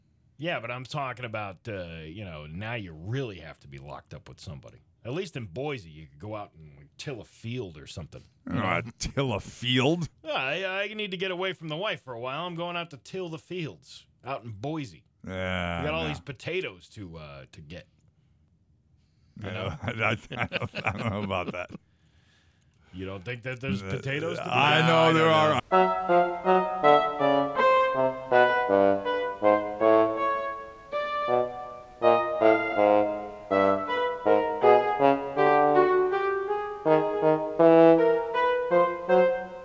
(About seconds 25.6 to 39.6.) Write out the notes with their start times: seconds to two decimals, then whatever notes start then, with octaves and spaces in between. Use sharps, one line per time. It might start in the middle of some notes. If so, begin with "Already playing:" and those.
25.72 F#3 E5
26.09 F3 F5
26.46 F#3 D#5
26.83 D3 E5
27.20 C#3 D5
27.57 C5
27.95 C3
28.32 B2 B4
28.69 G2
29.06 B4
29.43 G#2 C5
29.80 A2 C#5
30.17 C#5
30.92 D5
31.28 B2
32.02 A#2 D#5
32.41 A2 F5
32.77 G#2
33.51 G2 E5
33.88 B4
34.26 G#2 A#4
34.63 B2 G#4
35.00 C#3
35.37 D3 G4
35.75 F#4
36.12 G4
36.48 G#4
36.86 D#3 G#4
37.23 D#3
37.60 E3
37.98 A#4
38.34 B4
38.71 F3 C5
39.09 F#3 C5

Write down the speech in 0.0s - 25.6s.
Yeah, but I'm talking about uh, you know now you really have to be locked up with somebody. At least in Boise, you could go out and like, till a field or something. Uh, till a field. I, I need to get away from the wife for a while. I'm going out to till the fields out in Boise. Yeah, you got all no. these potatoes to uh, to get. You know? I, I, I don't, I don't know about that. You don't think that there's potatoes? To be I had? know there are know.